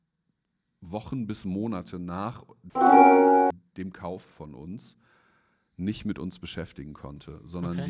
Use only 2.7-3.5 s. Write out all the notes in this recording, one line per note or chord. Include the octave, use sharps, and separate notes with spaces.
C4
F#4
C#4
A#4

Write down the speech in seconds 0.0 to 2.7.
Wochen bis Monate nach